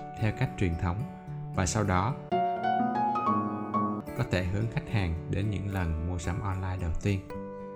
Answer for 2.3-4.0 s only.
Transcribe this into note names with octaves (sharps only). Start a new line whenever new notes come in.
F#3 F5
F5
F#5
B3
G#5
D#6
G#2 C#6
G#2 C#6